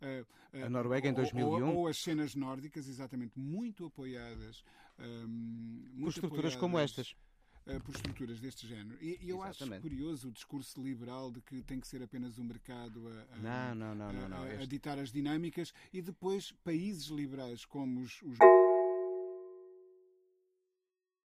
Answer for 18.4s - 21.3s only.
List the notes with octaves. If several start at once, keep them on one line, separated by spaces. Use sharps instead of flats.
F#4 A#4 E5 G#5